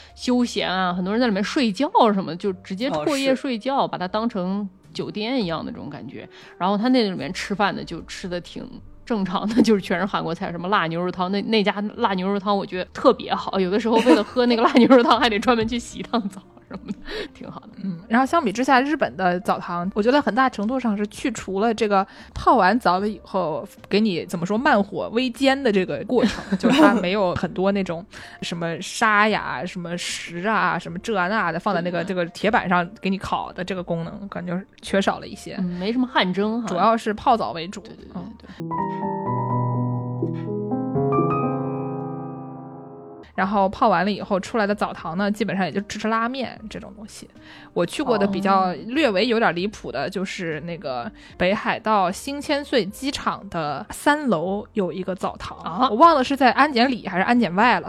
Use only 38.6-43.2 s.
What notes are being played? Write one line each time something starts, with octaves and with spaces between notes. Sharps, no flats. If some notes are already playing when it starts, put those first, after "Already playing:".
Already playing: E3
B5
G3 A#5
G3 A5
B2 B5
A#5
B2 B5
B3
B2
E3
G#3
C4
C#3
D6
E3
D#6
C4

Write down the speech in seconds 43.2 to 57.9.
然后泡完了以后出来的澡堂呢，基本上也就吃吃拉面这种东西。我去过的比较略微有点离谱的就是那个。北海道新千岁机场的三楼有一个澡堂，我忘了是在安检里还是安检外了。